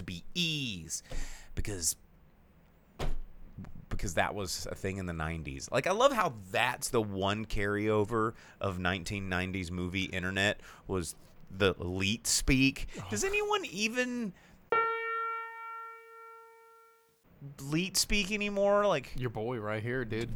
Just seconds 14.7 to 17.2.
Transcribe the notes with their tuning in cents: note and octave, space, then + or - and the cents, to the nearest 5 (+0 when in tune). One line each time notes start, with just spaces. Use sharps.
A#4 -45